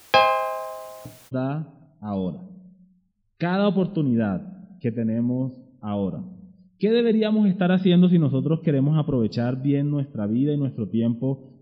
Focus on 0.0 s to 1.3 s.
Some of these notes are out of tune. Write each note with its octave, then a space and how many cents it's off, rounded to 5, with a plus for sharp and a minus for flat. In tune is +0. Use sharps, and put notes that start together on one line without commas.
C5 +0 D#5 +35 G#5 -45